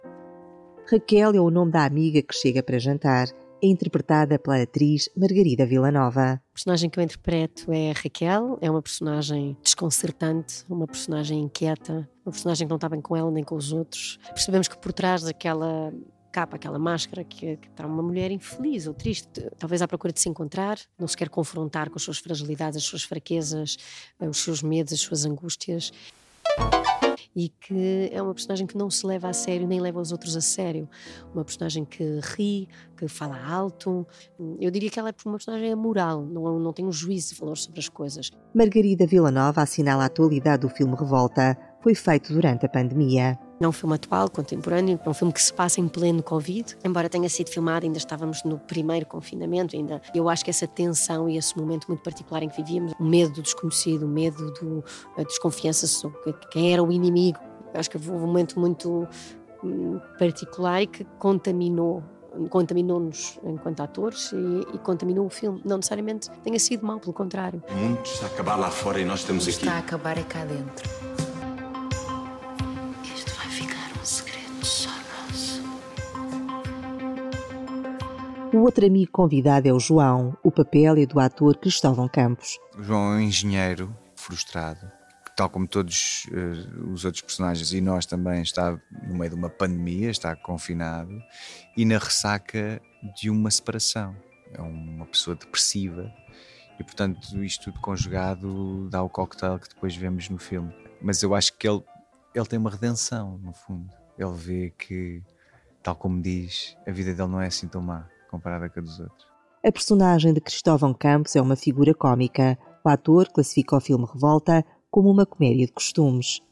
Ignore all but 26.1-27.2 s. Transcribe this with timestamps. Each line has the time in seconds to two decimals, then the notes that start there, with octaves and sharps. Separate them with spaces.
26.45 D5 E5
26.58 G1 A2 A#3 C#6
26.72 E4 G4 B4 F5 F#5 C6
26.84 F#5 G5 A5 B5 D6 A6
27.02 C4 C#4 F4 A#4 D5